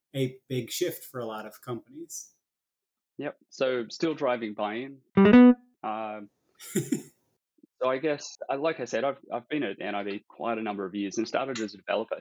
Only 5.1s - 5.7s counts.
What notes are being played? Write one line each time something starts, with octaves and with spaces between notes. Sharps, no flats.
G3
G#3
B3